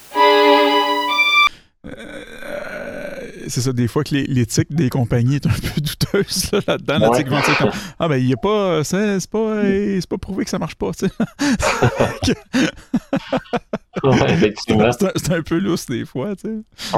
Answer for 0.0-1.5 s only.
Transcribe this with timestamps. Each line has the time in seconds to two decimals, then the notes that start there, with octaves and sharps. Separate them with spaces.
0.16 D4 G#4 B5
0.63 B5
1.10 D6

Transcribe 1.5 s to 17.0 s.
euh, c'est ça, des fois que l'éthique des compagnies est un peu douteuse là, dedans Là, comme, ah ben, il n'y a pas. C'est pas, c'est pas prouvé que ça marche pas, tu sais. c'est un, peu lousse des fois, tu sais.